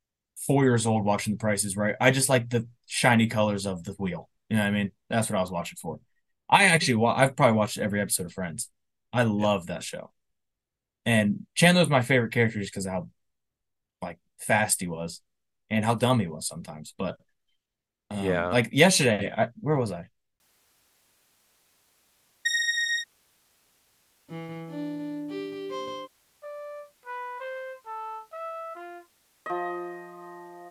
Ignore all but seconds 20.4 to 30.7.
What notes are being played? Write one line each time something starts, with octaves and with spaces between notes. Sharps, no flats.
A#6
E3
D4
G4
C5
D5
B4
C5
A4
E5
F4
F3 D#5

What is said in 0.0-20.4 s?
four years old watching The Price Is Right. I just like the shiny colors of the wheel. You know what I mean? That's what I was watching for. I actually, wa- I've probably watched every episode of Friends. I love that show. And Chandler's my favorite character just because of how like fast he was and how dumb he was sometimes. But um, Yeah. like yesterday, I, where was I?